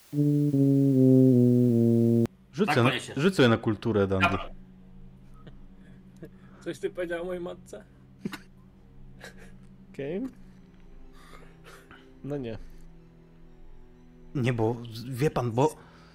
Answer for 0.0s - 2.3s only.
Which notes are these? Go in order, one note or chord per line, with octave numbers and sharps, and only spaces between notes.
D3
C#3
C3
B2
A#2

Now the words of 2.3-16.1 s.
Rzucę, tak, na, panie rzucę na kulturę, Dandy. Coś ty powiedział o mojej matce? Okej? No nie. Nie, bo wie pan, bo